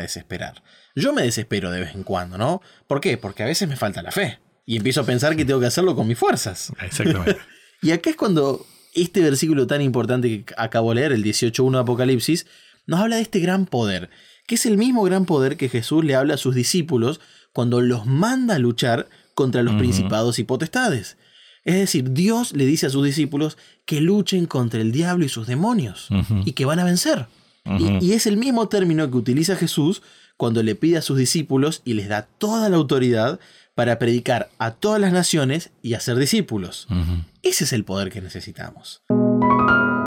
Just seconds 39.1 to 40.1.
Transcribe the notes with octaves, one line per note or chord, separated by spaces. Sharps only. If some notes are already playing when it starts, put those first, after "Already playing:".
Already playing: B2 G#3
B5
C#6
D#6
F6